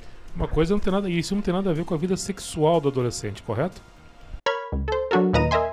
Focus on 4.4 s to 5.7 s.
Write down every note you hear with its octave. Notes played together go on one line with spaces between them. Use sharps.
A#4 C#5 B5 F6 G#6
C#2
A4 C5
F#3 D4 F#4 A4 A#4
D#2 A#2 B4 D#5 A#5 D#7
A#4 D#5 E5 G#5 C6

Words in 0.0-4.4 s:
Uma coisa não tem nada, isso não tem nada a ver com a vida sexual do adolescente, correto?